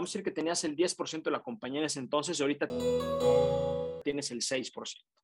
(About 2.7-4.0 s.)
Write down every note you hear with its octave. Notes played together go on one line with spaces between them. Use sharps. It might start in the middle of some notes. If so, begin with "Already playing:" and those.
Already playing: E2 B2
B4
C#5
E2 C#3 E3 B4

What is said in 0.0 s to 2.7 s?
Vamos a decir que tenías el 10% de la compañía en ese entonces y ahorita